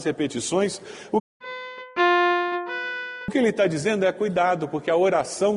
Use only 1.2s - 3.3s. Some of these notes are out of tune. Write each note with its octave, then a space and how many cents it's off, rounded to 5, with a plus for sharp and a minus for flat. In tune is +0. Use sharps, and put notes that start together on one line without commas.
B4 +45
F4 +15
B4 +10